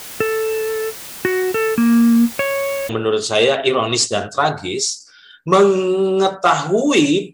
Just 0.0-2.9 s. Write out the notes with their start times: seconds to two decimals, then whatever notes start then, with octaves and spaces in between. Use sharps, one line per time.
0.20 A4
1.25 F#4
1.54 A4
1.78 A#3
2.39 C#5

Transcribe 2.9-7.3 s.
menurut saya ironis dan tragis, mengetahui